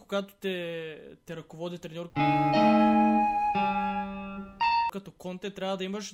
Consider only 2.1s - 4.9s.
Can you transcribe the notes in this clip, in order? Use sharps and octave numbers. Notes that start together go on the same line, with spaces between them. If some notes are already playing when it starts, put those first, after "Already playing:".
D3 D#4 G#5
A3 D#4 D#5
G3
A5 A#5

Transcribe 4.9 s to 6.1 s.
като Конте, трябва да имаш